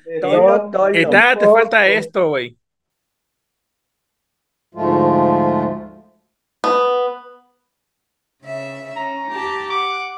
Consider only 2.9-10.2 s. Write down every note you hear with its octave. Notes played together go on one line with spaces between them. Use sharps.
D2 G#2 F3 G#3 A3 F4
B3
C#3 E5
C#4 A#5
G4 A5
F#5 D6